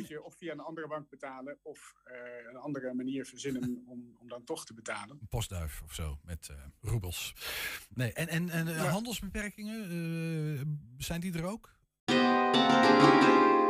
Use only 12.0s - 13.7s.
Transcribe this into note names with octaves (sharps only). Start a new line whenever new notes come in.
B3 G4 C5 D#5
A#3 C4 F#5 A5
A#4 C5
C4 D4 G4 G#4
C#4 D#4 E4 G4
F4 G4 G#4 C5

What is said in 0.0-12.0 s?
moet je of via een andere bank betalen of een andere manier verzinnen om, om dan toch te betalen. Een postduif of zo, met roebels. Nee, en, en, en Ja. handelsbeperkingen, zijn die er ook?